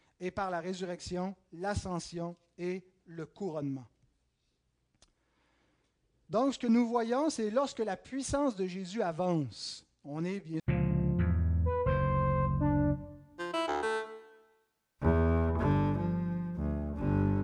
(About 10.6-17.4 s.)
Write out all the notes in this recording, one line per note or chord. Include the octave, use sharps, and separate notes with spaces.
C#2 A#2 D3 F3
E2 G#2
B4
F#1 D2 C5
D4
F3
E4
D2
A3
E2
G1 D3
F3
D2
G1 D3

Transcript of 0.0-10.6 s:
et par la résurrection, l'ascension et le couronnement. Donc, ce que nous voyons, c'est lorsque la puissance de Jésus avance, on est bien